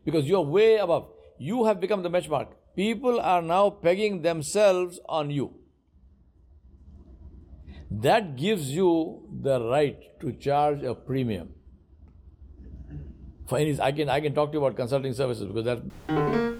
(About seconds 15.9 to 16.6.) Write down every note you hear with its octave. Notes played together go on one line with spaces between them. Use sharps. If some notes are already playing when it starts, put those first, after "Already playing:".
D#3
D3
A3
A#3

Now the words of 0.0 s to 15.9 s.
because you're way above. You have become the benchmark. People are now pegging themselves on you. That gives you the right to charge a premium. For any, I can I can talk to you about consulting services because that's